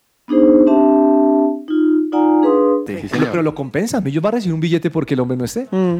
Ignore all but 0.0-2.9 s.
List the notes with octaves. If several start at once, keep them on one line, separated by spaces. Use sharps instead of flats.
B3 D4 D#4 G#4 C5
C4 D4 G4 E5 A5
D#4 F4
D#4 F4 D5 F#5 G#5 A#5
D4 G#4 B4 F5 C6 D#6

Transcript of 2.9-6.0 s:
Sí, Pero, señor. pero lo compensa. Millos va a recibir un billete porque el hombre no esté.